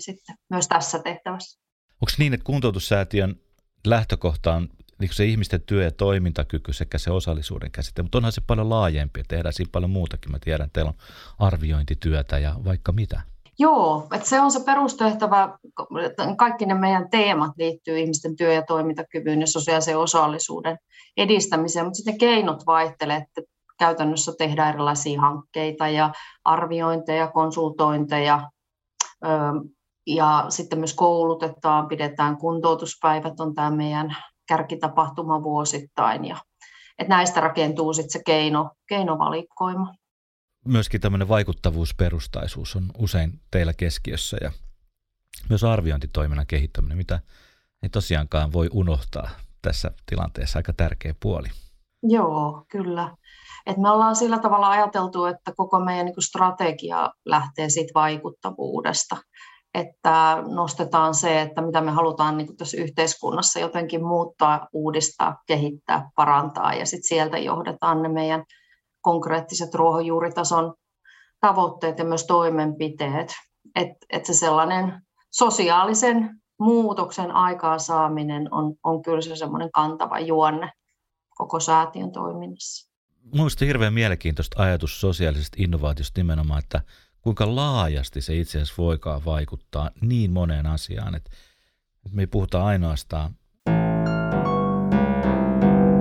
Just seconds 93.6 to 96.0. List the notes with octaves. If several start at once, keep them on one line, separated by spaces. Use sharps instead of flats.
A1
F6
G1
C#6
C#2
C2
G1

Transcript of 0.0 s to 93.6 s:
sitten myös tässä tehtävässä. Onko niin, että kuntoutussäätiön lähtökohta on niin se ihmisten työ- ja toimintakyky sekä se osallisuuden käsite, mutta onhan se paljon laajempi tehdään siinä paljon muutakin. Mä tiedän, että teillä on arviointityötä ja vaikka mitä. Joo, että se on se perustehtävä. Kaikki ne meidän teemat liittyy ihmisten työ- ja toimintakyvyn ja sosiaalisen osallisuuden edistämiseen, mutta sitten keinot vaihtelevat. Käytännössä tehdään erilaisia hankkeita ja arviointeja, konsultointeja ja sitten myös koulutetaan, pidetään kuntoutuspäivät, on tämä meidän kärkitapahtuma vuosittain ja että näistä rakentuu sitten se keino, keinovalikoima. Myöskin tämmöinen vaikuttavuusperustaisuus on usein teillä keskiössä ja myös arviointitoiminnan kehittäminen, mitä ei tosiaankaan voi unohtaa tässä tilanteessa aika tärkeä puoli. Joo, kyllä. Et me ollaan sillä tavalla ajateltu, että koko meidän niin strategia lähtee siitä vaikuttavuudesta, että nostetaan se, että mitä me halutaan niin tässä yhteiskunnassa jotenkin muuttaa, uudistaa, kehittää, parantaa ja sitten sieltä johdetaan ne meidän konkreettiset ruohonjuuritason tavoitteet ja myös toimenpiteet. Että et se sellainen sosiaalisen muutoksen aikaansaaminen on, on kyllä se semmoinen kantava juonne koko säätiön toiminnassa. Minusta hirveän mielenkiintoista ajatus sosiaalisesta innovaatiosta nimenomaan, että kuinka laajasti se itse asiassa voikaan vaikuttaa niin moneen asiaan, että me ei puhuta ainoastaan